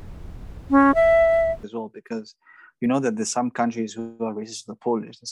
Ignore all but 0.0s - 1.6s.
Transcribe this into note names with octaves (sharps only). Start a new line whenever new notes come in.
C#4
E5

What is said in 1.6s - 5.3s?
as well because you know that there's some countries who are racist to the polish there's